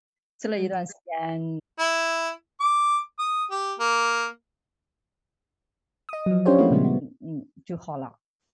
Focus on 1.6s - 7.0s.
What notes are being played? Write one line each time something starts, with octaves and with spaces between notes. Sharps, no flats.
E4
D6
D#6
G4
A#3
D#5 D#6
F3 F#3
C#4 D4 F4 G4 C5 C#5
F3 A3 A#3 C4 E4 F#4
A#2 C#3 F3 G3 G#3 B3
B3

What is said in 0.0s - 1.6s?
吃了一段时间，